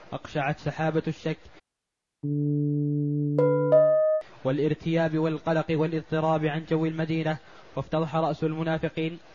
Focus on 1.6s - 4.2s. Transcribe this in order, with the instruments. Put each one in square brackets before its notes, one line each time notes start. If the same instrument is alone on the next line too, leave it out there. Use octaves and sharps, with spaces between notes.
[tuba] D3
[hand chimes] B4
D#5